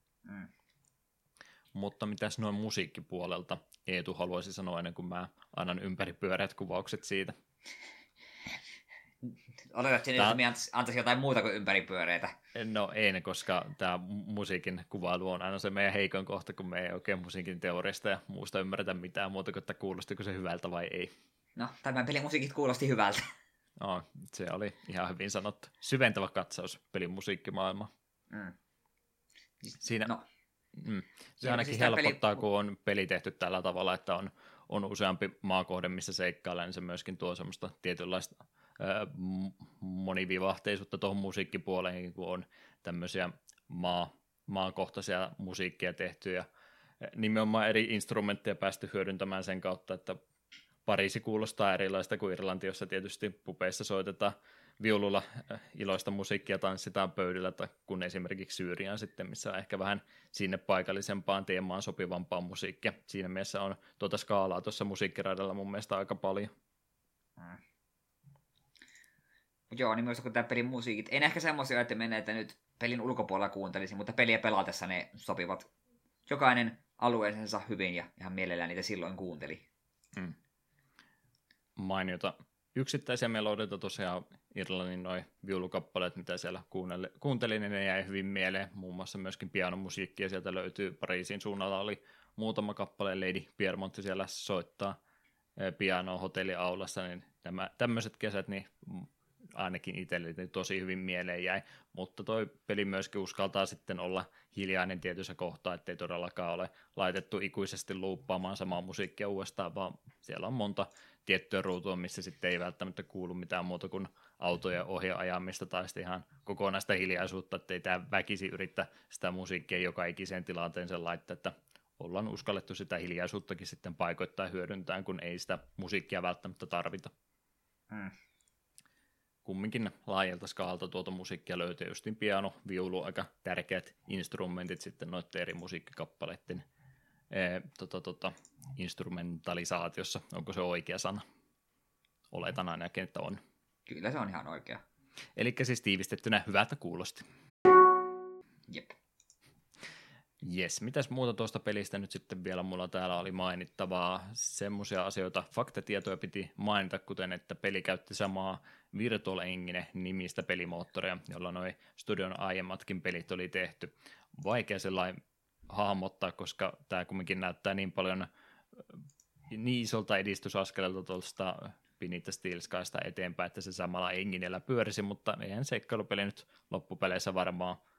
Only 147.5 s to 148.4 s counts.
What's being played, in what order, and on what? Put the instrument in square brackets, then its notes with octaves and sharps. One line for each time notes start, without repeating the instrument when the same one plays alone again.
[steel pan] F#4